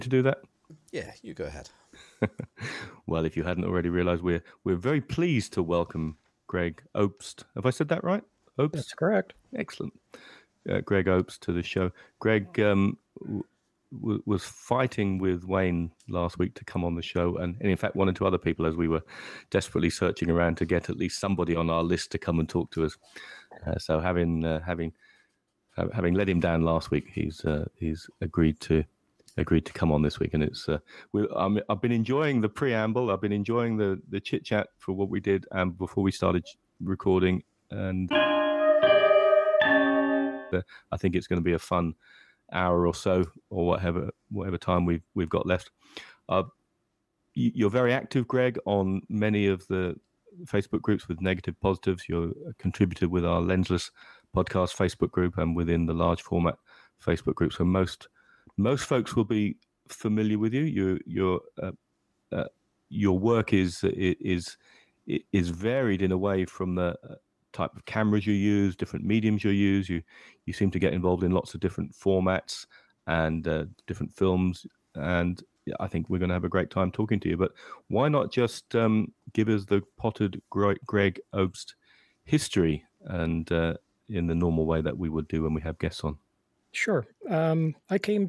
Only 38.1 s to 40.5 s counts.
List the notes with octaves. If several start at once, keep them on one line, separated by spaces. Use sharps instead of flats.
D4 F4 D#5 G#5
G4 G#4 D5
C#4 G4 A5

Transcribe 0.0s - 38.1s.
to do that? Yeah, you go ahead. well, if you hadn't already realised, we're we're very pleased to welcome Greg Obst. Have I said that right? Obst. That's correct. Excellent. Uh, Greg Obst to the show. Greg um, w- was fighting with Wayne last week to come on the show, and, and, in fact, one or two other people as we were desperately searching around to get at least somebody on our list to come and talk to us. Uh, so having uh, having having let him down last week, he's uh, he's agreed to agreed to come on this week, and it's uh, we, um, I've been enjoying the preamble. I've been enjoying the the chit chat for what we did and um, before we started recording, and